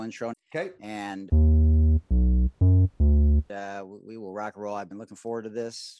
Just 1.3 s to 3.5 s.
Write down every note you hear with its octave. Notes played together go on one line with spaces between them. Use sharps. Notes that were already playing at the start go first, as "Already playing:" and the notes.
D#2
B1
F#2
D2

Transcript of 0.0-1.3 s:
intro, Okay. and